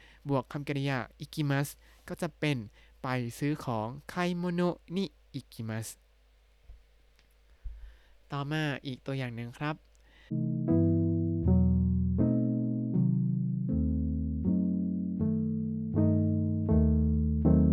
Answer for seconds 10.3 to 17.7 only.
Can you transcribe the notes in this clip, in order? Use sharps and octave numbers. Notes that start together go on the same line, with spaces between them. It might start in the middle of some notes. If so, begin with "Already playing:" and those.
Already playing: C3 E3 A3 D#4
G2 E3 B3 E4
E2 B2 F#3
B2 A3 C4 D#4
C3 D#3 F#3
D#2 D#3 A3 C4
F#2 F#3 A3 C4 D#4
F#2 D#3 A3
G2 D#3 A3 D#4
D#2 D#3 A3
D#2 D#3 F#3 A3 C4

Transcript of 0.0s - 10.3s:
บวกคำกริยา 行きますก็จะเป็นไปซื้อของ 買い物に行きますต่อมาอีกตัวอย่างหนึ่งครับ